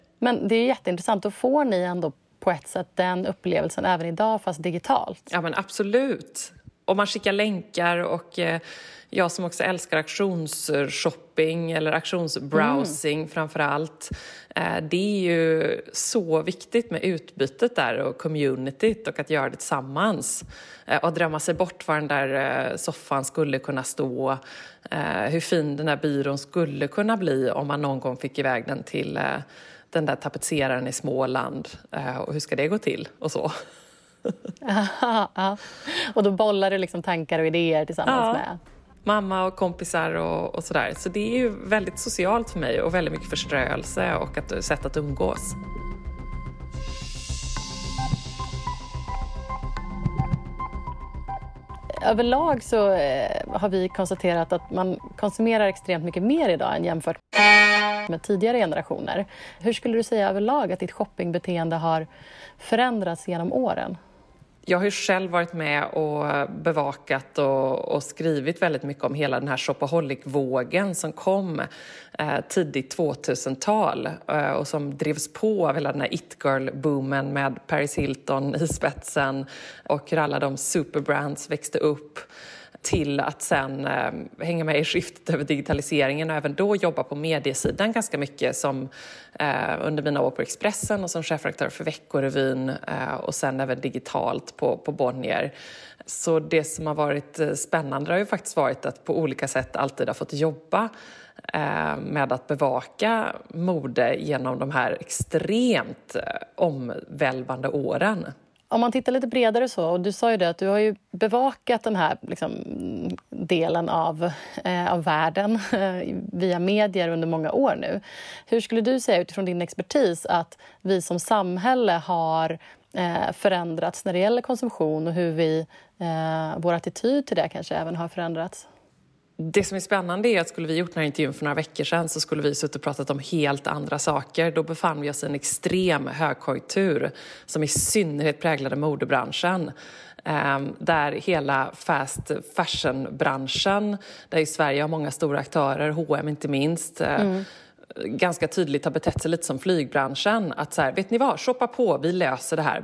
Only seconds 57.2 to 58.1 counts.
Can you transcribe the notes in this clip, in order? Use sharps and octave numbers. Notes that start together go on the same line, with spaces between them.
G#3 D#5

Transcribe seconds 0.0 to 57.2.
Men det är jätteintressant, då får ni ändå på ett sätt den upplevelsen även idag fast digitalt. Ja men absolut. Och man skickar länkar och eh, jag som också älskar auktionsshopping eller auktionsbrowsing mm. framför allt. Eh, det är ju så viktigt med utbytet där och communityt och att göra det tillsammans. Eh, och drömma sig bort var den där soffan skulle kunna stå. Hur fin den där byrån skulle kunna bli om man någon gång fick iväg den till den där tapetseraren i Småland. Och hur ska det gå till och så. Och då bollar du liksom tankar och idéer tillsammans ja. med mamma och kompisar och, och sådär. Så det är ju väldigt socialt för mig och väldigt mycket förströelse och ett sätt att umgås. Överlag så eh, har vi konstaterat att man konsumerar extremt mycket mer idag än jämfört